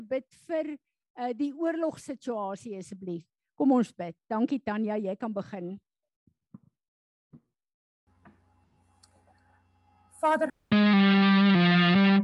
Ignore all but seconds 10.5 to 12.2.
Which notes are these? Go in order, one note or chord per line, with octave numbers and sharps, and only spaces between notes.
G#3
G3
F3
G3